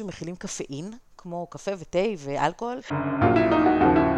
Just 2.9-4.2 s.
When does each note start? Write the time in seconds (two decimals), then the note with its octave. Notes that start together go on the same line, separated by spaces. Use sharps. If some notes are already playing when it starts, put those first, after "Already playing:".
Already playing: F#1 F#2 D3
3.21 A#1 A#2 F#3 F4
3.36 E4
3.51 D#4
3.66 F#4
3.80 D#2 C#3 F3 F#4
3.96 E4